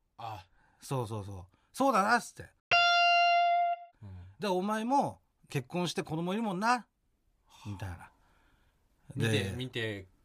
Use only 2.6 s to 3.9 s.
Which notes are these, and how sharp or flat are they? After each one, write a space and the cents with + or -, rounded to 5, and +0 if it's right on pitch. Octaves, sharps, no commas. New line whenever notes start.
F5 -10